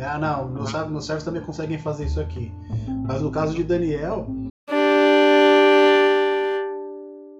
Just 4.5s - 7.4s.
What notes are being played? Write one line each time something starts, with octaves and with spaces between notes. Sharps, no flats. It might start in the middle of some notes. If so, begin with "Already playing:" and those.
D4 G4